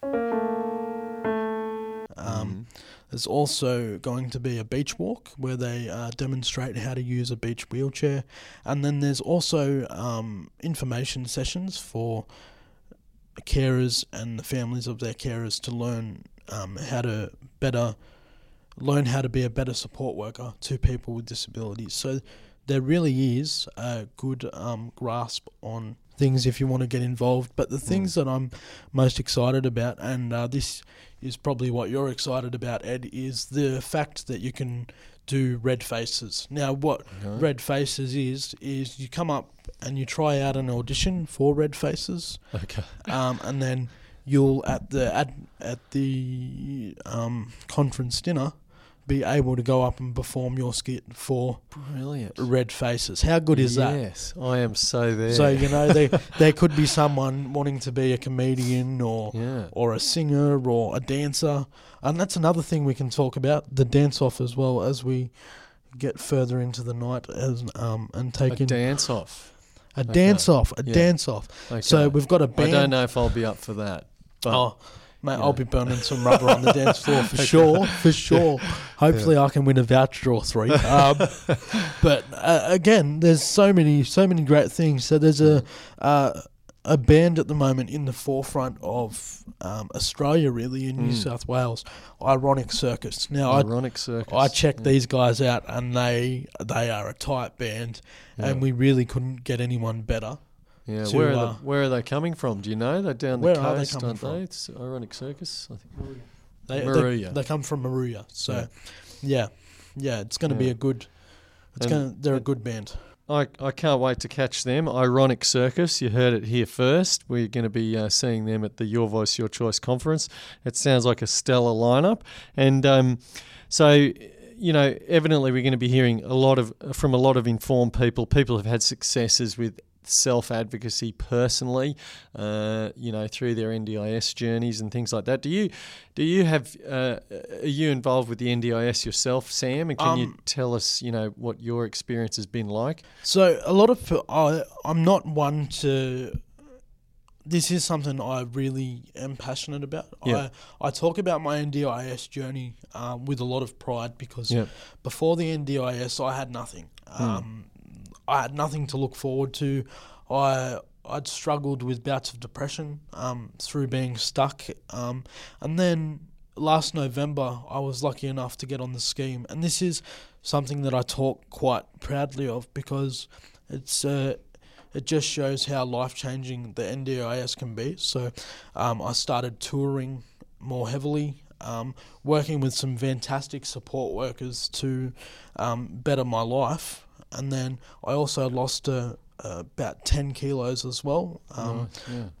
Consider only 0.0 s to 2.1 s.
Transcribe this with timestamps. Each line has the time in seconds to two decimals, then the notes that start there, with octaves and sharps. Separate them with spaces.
0.03 C#4
0.13 A#3
0.32 A3
1.24 A3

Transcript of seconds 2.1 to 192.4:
Um, Mhm. There's also going to be a beach walk where they uh, demonstrate how to use a beach wheelchair, and then there's also um, information sessions for carers and the families of their carers to learn um, how to better learn how to be a better support worker to people with disabilities. So there really is a good um, grasp on things if you want to get involved. But the things that I'm most excited about, and uh, this is probably what you're excited about, Ed, is the fact that you can do red faces. Now, what Okay. red faces is is you come up and you try out an audition for red faces, Okay. um, and then you'll at the at, at the um, conference dinner be able to go up and perform your skit for Brilliant. red faces. How good is that? Yes, I am so there. So you know, there there could be someone wanting to be a comedian or yeah. or a singer or a dancer, and that's another thing we can talk about the dance off as well as we get further into the night as um and A take in dance off. a dance off, a Yeah. dance off. Okay. So we've got a I band. don't know if I'll be up for that. But oh, mate, I'll be burning some rubber on the dance floor for sure, for sure. Hopefully, I can win a voucher or three. Um, but uh, again, there's so many, so many great things. So there's a uh, a band at the moment in the forefront of um, Australia, really in New Mm. South Wales, Ironic Circus. Now, I ironic circus. I checked yeah. these guys out, and they they are a tight band, Yeah. and we really couldn't get anyone better. Yeah, to, where are uh, they, where are they coming from? Do you know? They're down the Where are they coast, aren't from? they? It's ironic circus. I think. They, they, Moruya. they come from Moruya, so Yeah. yeah, yeah, it's going to be a good. It's going. They're a good band. I, I can't wait to catch them. Ironic Circus, you heard it here first. We're going to be uh, seeing them at the Your Voice, Your Choice conference. It sounds like a stellar lineup. And um, so, you know, evidently we're going to be hearing a lot of from a lot of informed people. People have had successes with self advocacy personally, uh, you know, through their NDIS journeys and things like that. Do you do you have uh, are you involved with the NDIS yourself, Sam? And can you Um, tell us, you know, what your experience has been like? So a lot of I I'm not one to. This is something I really am passionate about. Yeah. I, I talk about my NDIS journey um, with a lot of pride because Yeah. before the NDIS I had nothing. Um, I had nothing to look forward to. I I'd struggled with bouts of depression um, through being stuck, um, and then last November I was lucky enough to get on the scheme, and this is something that I talk quite proudly of because it's. Uh, it just shows how life changing the NDIS can be. So, um, I started touring more heavily, um, working with some fantastic support workers to um, better my life. And then I also lost uh, uh, about 10 kilos as well um, Right, yeah.